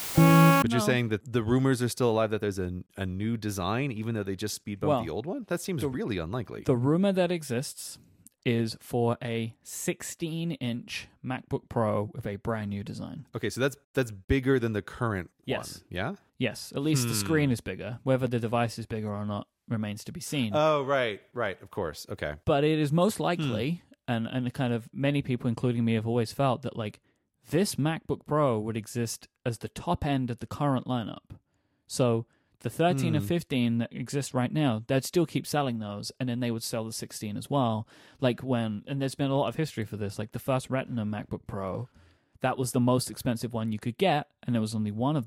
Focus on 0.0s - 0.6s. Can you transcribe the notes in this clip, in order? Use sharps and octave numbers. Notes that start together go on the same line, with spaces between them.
E3 C#4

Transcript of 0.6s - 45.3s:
But you're saying that the rumors are still alive that there's a, a new design even though they just speed bumped well, the old one? That seems the, really unlikely. The rumor that exists is for a 16 inch MacBook Pro with a brand new design. Okay, so that's that's bigger than the current yes. one. Yeah? Yes. At least hmm. the screen is bigger. Whether the device is bigger or not remains to be seen. Oh, right, right, of course. Okay. But it is most likely, hmm. and, and kind of many people, including me, have always felt that like this MacBook Pro would exist as the top end of the current lineup. So the 13 mm. and 15 that exist right now, they'd still keep selling those, and then they would sell the 16 as well. Like when, and there's been a lot of history for this. Like the first Retina MacBook Pro, that was the most expensive one you could get, and there was only one of